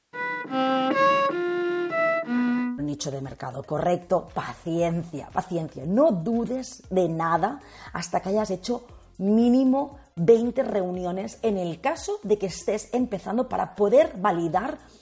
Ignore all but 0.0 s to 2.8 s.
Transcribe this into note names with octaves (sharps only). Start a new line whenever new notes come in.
B4
C4
C#5
F4
E5
B3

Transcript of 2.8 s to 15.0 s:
el nicho de mercado correcto. Paciencia, paciencia. No dudes de nada hasta que hayas hecho mínimo 20 reuniones en el caso de que estés empezando para poder validar